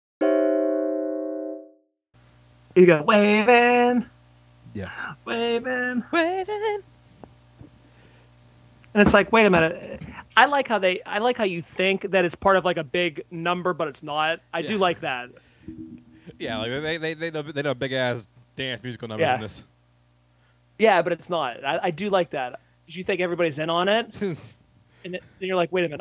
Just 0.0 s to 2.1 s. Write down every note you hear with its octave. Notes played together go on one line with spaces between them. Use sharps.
D#4 G4 C5 C#5 E5 F#5